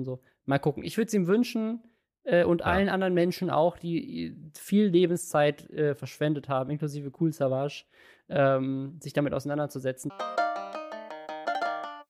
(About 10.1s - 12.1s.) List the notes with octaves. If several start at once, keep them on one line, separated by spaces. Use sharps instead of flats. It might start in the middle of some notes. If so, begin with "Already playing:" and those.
Already playing: G3
A#3 C5 D#5
D#4 D5 F5
G3
D#4
A3
D#3
D#3
D4 F5
G5
D#3 D5 F5
D4